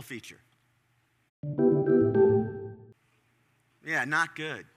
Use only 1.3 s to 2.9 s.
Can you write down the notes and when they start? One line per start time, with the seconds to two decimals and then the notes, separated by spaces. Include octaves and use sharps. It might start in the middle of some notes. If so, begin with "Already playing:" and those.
1.43 D3
1.58 B3 E4 G4
1.72 D3
1.86 B3 E4 G4
2.01 A2
2.15 A3 G4
2.29 A2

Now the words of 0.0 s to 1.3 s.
feature.